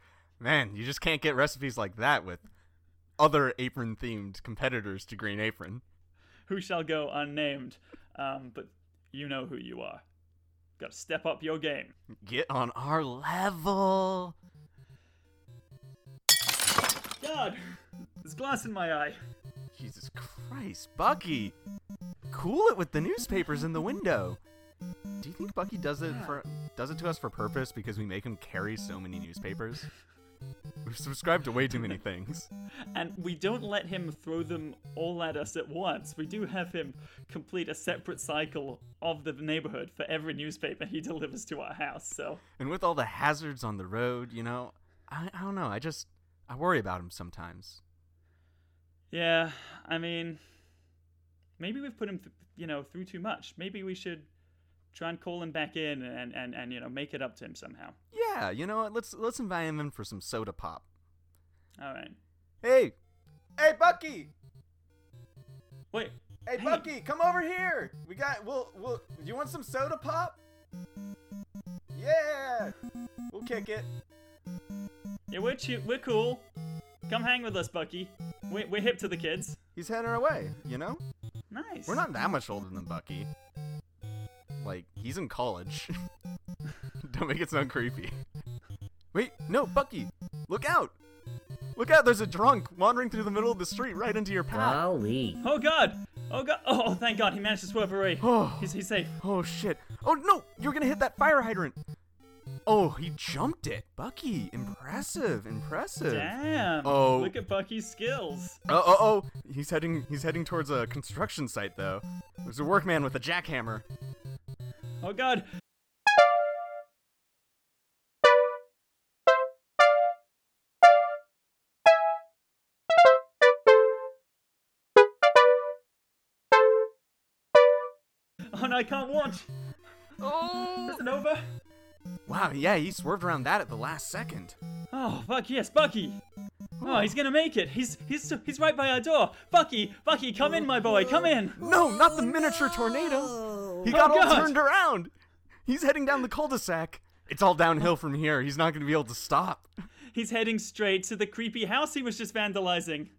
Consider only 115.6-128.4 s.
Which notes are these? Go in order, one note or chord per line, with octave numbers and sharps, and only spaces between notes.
G#5
D5 F5
B4 D5
C5 E5
D5 F5
D5 F5
E5 G#5
E5
F5
C5 E5
B4 D5
A4 C5
G#4 B4
D5 F5
B4 D5
A4 C5
B4 D5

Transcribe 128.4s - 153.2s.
Oh no! I can't watch. Oh! Is it over? Wow! Yeah, he swerved around that at the last second. Oh fuck yes, Bucky! Oh, he's gonna make it. He's he's he's right by our door. Bucky, Bucky, come in, my boy. Come in. No, not the miniature tornado! He oh, got all God. turned around! He's heading down the cul-de-sac. It's all downhill from here. He's not gonna be able to stop. He's heading straight to the creepy house he was just vandalizing.